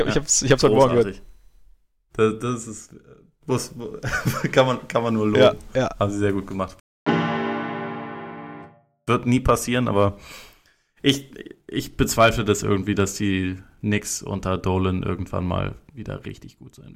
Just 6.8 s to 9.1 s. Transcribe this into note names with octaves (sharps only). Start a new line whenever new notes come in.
G2 A#2 D3 E3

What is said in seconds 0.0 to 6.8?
ich hab's, ich hab's heute Morgen gehört. Das, das ist, muss, kann, man, kann man nur loben. Ja, ja. Haben sie sehr gut gemacht.